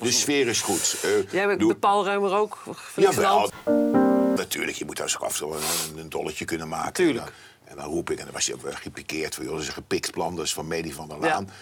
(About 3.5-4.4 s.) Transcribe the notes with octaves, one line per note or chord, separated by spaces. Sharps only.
A#3 D4
G3 C4